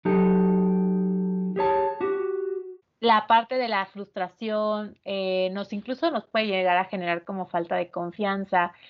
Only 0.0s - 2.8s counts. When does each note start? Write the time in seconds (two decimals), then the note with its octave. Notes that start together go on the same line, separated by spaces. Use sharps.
0.05 F#3 D#4 G4 A4
1.56 G4 G#4 C#5 A5
2.01 F#4 G4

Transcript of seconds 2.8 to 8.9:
la parte de la frustración eh, nos incluso nos puede llegar a generar como falta de confianza,